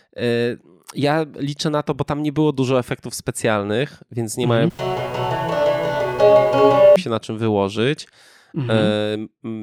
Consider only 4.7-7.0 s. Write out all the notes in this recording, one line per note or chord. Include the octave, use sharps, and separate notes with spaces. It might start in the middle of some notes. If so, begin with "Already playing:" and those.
F#3 A3
B2
F#3 A3
E3
A3 D4
E3
A3 D4
B2
G#3 C#4
B2
G#3 C#4
G3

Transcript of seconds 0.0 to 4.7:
y ja liczę na to, bo tam nie było dużo efektów specjalnych, więc nie mhm.